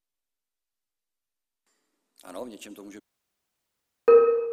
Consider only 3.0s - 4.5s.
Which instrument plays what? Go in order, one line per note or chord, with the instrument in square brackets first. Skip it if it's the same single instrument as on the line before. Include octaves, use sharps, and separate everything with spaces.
[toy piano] A#4